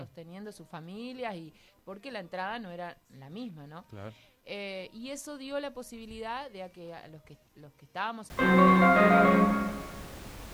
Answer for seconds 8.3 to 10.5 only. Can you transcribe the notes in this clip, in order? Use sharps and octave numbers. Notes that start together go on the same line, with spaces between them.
C3 F#3 C5
C#5
C5
F5
F#2 F3 G#3 D#5
F5
C#5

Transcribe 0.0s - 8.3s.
eh, sosteniendo sus familias y porque la entrada no era la misma, ¿no? Claro. Eh, y eso dio la posibilidad de a que a los que los que estábamos